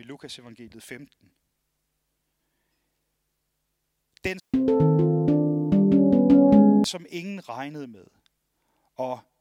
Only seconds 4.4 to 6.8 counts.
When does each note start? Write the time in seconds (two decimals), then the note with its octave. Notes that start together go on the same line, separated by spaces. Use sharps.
4.54 C4
4.68 A4
4.80 D#3
4.99 F4
5.28 D4
5.72 G3
5.92 C#4
6.13 B3
6.30 C#4
6.52 G#3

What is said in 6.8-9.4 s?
som ingen regnede med, og